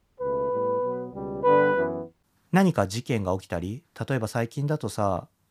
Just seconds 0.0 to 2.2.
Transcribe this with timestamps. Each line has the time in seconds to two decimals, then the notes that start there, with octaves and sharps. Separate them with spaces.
0.20 C#2 B2 A3 B4
0.51 A2 G3 B3
0.82 B2 F#3 B3
1.12 C#2 B2 G3
1.43 G2 D3 G3 B3 B4
1.74 F#2 E3 B3